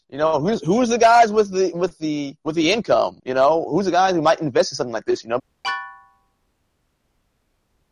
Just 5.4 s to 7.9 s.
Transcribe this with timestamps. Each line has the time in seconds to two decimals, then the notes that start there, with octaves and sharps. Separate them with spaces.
5.65 G5 B5 C#6 F#6 A6